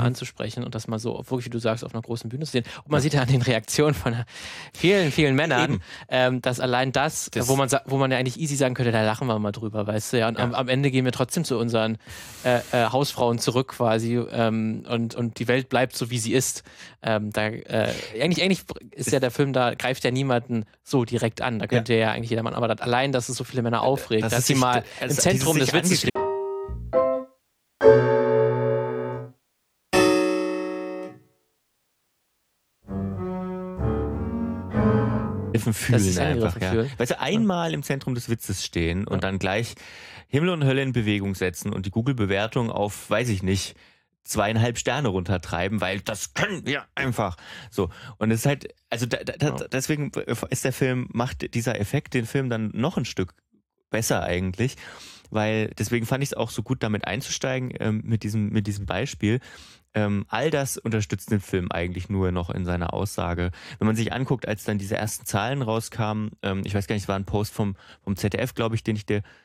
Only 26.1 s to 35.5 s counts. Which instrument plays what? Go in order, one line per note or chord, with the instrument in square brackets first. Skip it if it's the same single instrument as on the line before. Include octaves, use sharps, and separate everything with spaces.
[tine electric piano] G4 [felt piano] D#5 A#5
[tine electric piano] A#1
[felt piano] C4 C5 C6 [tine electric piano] E5
[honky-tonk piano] B2 C4 A4 C#5 G6
[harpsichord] F#3 D#4 A4
[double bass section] G#1 G2
F#3
D2 A2 C3
F#2 A#3
A#1 F2 C#3 G#3 A3 C4
G1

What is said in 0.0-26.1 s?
anzusprechen und das mal so, wirklich, wie du sagst, auf einer großen Bühne zu sehen. Und man sieht ja an den Reaktionen von vielen, vielen Männern, ähm, dass allein das, Das- wo man wo man ja eigentlich easy sagen könnte, da lachen wir mal drüber, weißt du, ja. Und Am, Ja. am Ende gehen wir trotzdem zu unseren äh, äh, Hausfrauen zurück quasi ähm, und, und die Welt bleibt so, wie sie ist. Ähm, da, äh, eigentlich, eigentlich ist ja der Film da, greift ja niemanden so direkt an. Da könnte ja, eigentlich jeder Mann, aber das, allein, dass es so viele Männer aufregt, dass es sie mal also im Zentrum dieses des sich stehen.